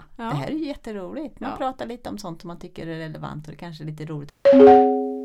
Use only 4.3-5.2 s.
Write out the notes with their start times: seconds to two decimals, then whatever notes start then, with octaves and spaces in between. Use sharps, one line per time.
4.45 C#5
4.52 C4
4.60 G#4
4.67 F#5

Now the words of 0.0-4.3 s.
Ja. Det här är ju jätteroligt. Man Ja. pratar lite om sånt som man tycker är relevant och det kanske är lite roligt